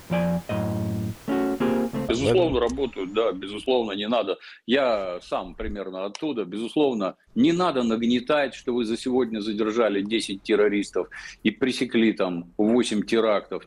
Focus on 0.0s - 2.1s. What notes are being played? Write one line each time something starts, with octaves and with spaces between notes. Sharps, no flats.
F2 F3 D5 G#5
F#2 A2 D#5
A3 C#4 F4 F#4
A#3 C4 F4 G4 G#4
C#2 A3 C4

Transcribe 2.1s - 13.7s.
Безусловно, безусловно, работают, да, безусловно, не надо. Я сам примерно оттуда, безусловно, не надо нагнетать, что вы за сегодня задержали 10 террористов и пресекли там 8 терактов.